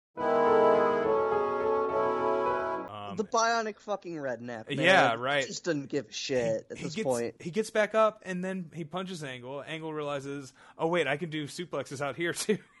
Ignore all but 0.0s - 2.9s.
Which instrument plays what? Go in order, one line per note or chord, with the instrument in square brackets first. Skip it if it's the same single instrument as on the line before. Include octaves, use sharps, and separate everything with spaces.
[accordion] D#3 G#3 B3 E4 [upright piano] B4
[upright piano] A4
G#4
[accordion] B2 F#3 C#4 [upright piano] A4
[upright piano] G#4
A4
[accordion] B2 F#3 C#4 E4 [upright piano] A4
[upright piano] A4
B4